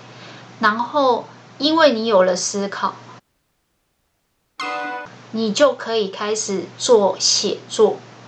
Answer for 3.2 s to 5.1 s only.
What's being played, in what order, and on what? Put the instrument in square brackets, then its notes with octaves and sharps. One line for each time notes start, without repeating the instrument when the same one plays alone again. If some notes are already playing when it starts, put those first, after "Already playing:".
[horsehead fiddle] D4 B4 [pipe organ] F#5 [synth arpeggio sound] C6 D#6 E7